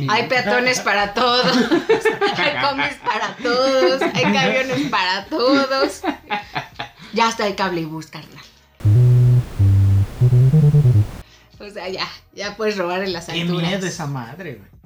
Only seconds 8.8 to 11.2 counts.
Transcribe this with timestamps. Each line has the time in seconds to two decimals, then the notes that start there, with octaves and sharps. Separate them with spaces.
8.84 G#2
8.95 B2
9.59 G2
10.21 B2
10.31 B2
10.41 C3
10.52 D#3
10.62 D3
10.73 D3
10.84 B2
10.94 G#2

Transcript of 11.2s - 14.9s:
O sea, ya, ya puedes robar en las Qué alturas. miedo esa madre, güey.